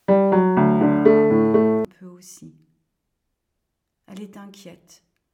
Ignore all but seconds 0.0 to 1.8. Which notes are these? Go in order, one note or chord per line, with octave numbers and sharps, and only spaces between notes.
G3
F#3
D2
D3
A3
A2
A3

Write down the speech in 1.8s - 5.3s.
peu aussi. Elle est inquiète.